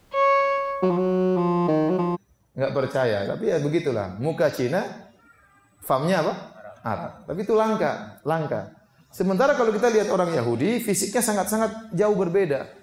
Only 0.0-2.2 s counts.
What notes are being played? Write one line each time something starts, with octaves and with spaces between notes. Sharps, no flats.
C#5
F#3
F3
F#3
F3
D#3
F#3
F3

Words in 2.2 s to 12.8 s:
nggak percaya, tapi ya begitulah. Muka Cina, famnya apa? Arab. Tapi itu langka, langka. Sementara kalau kita lihat orang Yahudi, fisiknya sangat-sangat jauh berbeda.